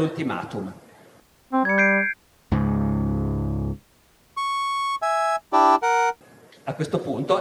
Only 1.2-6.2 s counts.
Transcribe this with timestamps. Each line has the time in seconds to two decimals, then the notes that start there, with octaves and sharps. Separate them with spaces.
1.53 C4
1.65 G3 G#6 C#7
1.78 G6 C7 D7
2.52 C#2 G#2
4.37 C#6
5.02 E5 G#5
5.53 D4 E4 G4 D5
5.83 A#4 F#5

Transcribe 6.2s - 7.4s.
A questo punto